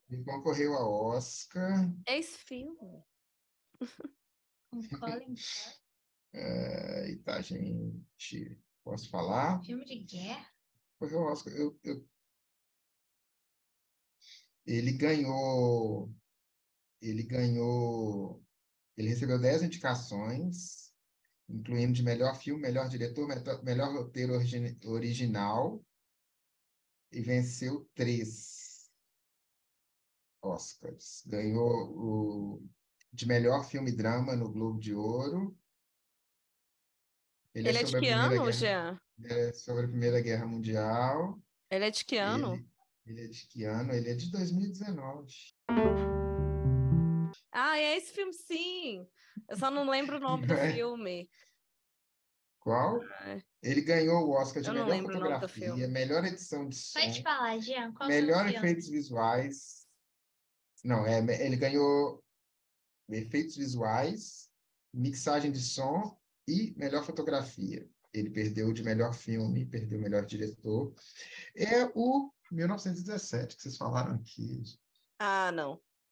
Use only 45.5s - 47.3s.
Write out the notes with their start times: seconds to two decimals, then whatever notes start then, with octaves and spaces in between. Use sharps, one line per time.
45.69 A#3
45.77 A3
45.84 D2 G3
46.12 D2
46.38 D2
46.65 C3
46.92 E3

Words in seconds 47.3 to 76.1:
Ah, é esse filme, sim. Eu só não lembro o nome do é. filme. Qual? É. Ele ganhou o Oscar de Eu não melhor lembro o nome do fotografia, filme. melhor edição de som, Pode falar, Jean. Qual melhor foi o filme? efeitos visuais. Não, é, ele ganhou efeitos visuais, mixagem de som e melhor fotografia. Ele perdeu de melhor filme, perdeu o melhor diretor. É o 1917 que vocês falaram aqui. Ah, não.